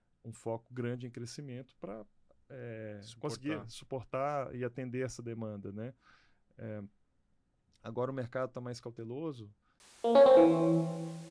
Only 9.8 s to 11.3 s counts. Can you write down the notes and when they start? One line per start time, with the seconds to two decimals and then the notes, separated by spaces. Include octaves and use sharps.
10.04 A#3
10.15 C#4
10.26 C4
10.37 E3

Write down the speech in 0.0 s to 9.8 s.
um foco grande em crescimento para é, conseguir suportar e atender essa demanda, né? É, agora o mercado está mais cauteloso,